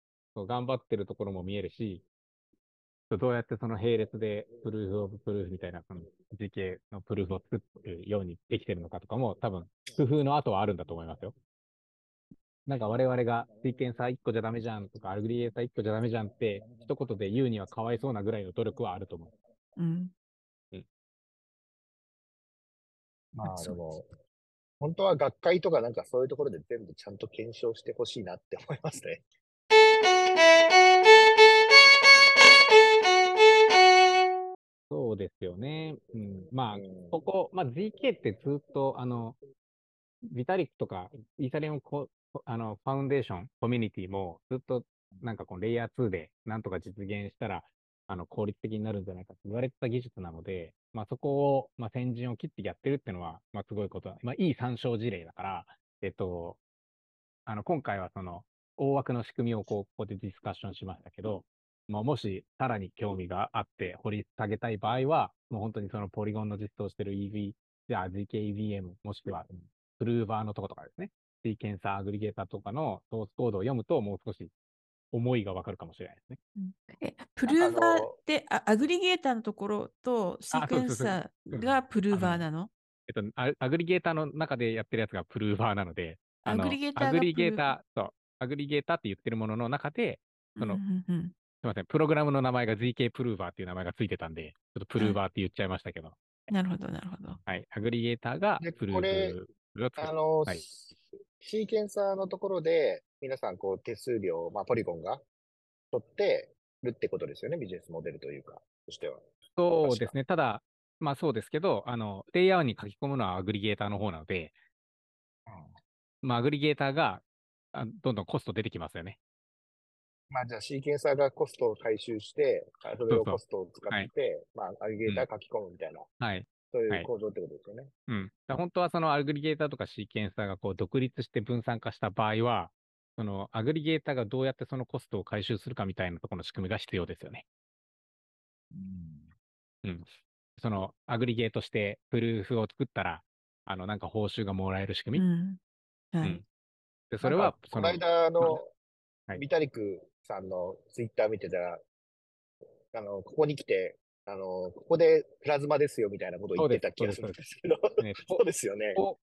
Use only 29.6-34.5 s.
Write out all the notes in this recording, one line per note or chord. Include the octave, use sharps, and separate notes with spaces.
A4
F#4
E4
F#4
A4
A4
C#5
C#5
C#5
A4
F#4
A4
F#4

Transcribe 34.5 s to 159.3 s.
そうですよね。うん。まあ、ここ、まあ ZK ってずっと、あの、ビタリックとか、イーサリアムコ、あの、ファウンデーション、コミュニティもずっと なんかこのレイヤー2でなんとか実現したら、あの、効率的になるんじゃないかって言われてた技術なので、まあそこを、まあ先陣を切ってやってるっていうのは、まあすごいことまあいい参照事例だから、えっと、あの、今回はその、大枠の仕組みをこう、ここでディスカッションしましたけど、まあもしさらに興味があって掘り下げたい場合は、もう本当にそのポリゴンの実装してる EV、じゃあ GKEVM もしくは、プルーバーのとことかですね。シーケンサーアグリゲーターとかのソースコードを読むともう少し思いがわかるかもしれないですね。うん、えプルーバーってあアグリゲーターのところとシークエンサーがプルーバーなの？えっとア、アグリゲーターの中でやってるやつがプルーバーなので、アグリゲーターアグリゲーター、そう、アグリゲーターって言ってるものの中で、その、うんうんうん、すみ ません、プログラムの名前が ZK プルーバーっていう名前がついてたんで、ちょっとプルーバーって言っちゃいましたけど、なるほど、なるほど。はい。アグリゲーターがプルーこれブを作る。あの、はい。シーケンサーのところで、皆さん、こう、手数料、まあ、ポリゴンが取ってるってことですよね、ビジネスモデルというか、としては。そうですね。ただ、まあそうですけど、あの、レイヤーに書き込むのはアグリゲーターの方なので、まあアグリゲーターが、あどんどんコスト出てきますよね。まあ、じゃあ、シーケンサーがコストを回収して、それをコストを使って、まあ、アグリゲーター書き込むみたいな、はい。そうはいいう構造ってことですよね。うん。だから本当はそのアグリゲーターとかシーケンサーがこう独立して分散化した場合は、そのアグリゲーターがどうやってそのコストを回収するかみたいなところの仕組みが必要ですよね。うん。そのアグリゲートしてプルーフを作ったら、あのなんか報酬がもらえる仕組み？うん。はい。うんで、それはなんか、この間の、はいビタリクさんのツイッター見てたら、あの、ここに来て、あの、ここでプラズマですよみたいなことを言ってた気がするんですけど、ね、 そうですよね。